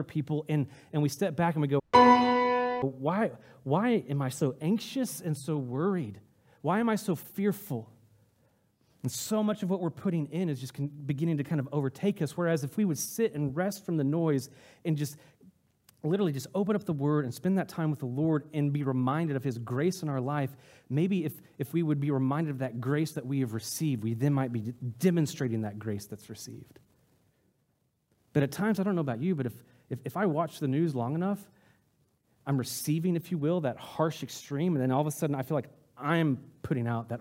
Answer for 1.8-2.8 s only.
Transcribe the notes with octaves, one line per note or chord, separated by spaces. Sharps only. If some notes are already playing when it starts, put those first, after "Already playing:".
B3 B5